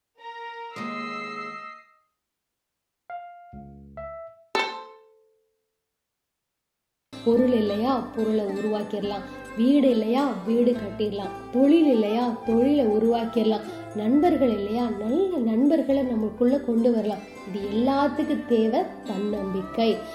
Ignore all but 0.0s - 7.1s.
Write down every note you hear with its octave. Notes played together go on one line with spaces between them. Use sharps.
A#4 A#5
D#2 G#3 D#5 E6 C7
F5
C#2
E5
A4 C5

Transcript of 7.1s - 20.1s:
பொருள் இல்லையா பொருளை உருவாக்கிடலாம். வீடு இல்லையா வீடு கட்டிடலாம். தொழில் இல்லையா தொழிலை உருவாக்கிடலாம். நண்பர்கள் இல்லையா நல்ல நண்பர்களை நமக்குள்ள கொண்டு வரலாம். இது எல்லாத்துக்கும் தேவை தன்னம்பிக்கை.